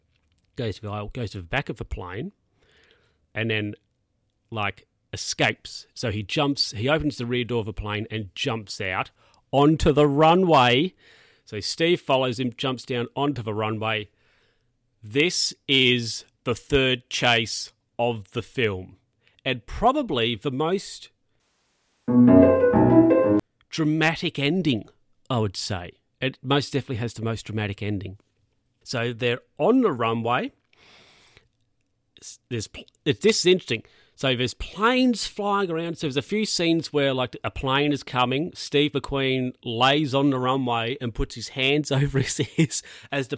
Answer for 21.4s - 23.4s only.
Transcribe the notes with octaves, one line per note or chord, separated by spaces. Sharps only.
B2
F#2
C5
B4
B1
E4
C5
G#2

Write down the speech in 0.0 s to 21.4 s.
goes to the aisle, goes to the back of the plane, and then like escapes. So he jumps, he opens the rear door of the plane and jumps out onto the runway. So Steve follows him, jumps down onto the runway. This is the third chase of the film, and probably the most